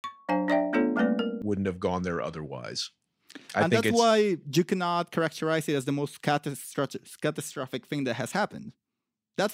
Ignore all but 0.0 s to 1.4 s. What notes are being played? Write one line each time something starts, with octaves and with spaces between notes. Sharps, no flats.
C#6
F#3 D4 C5 F5 G#5
D4 D5 E5 G5
A3 B3 D4 F4 A4 C#5
G3 A3 A#3 C4 B4 D5
A#4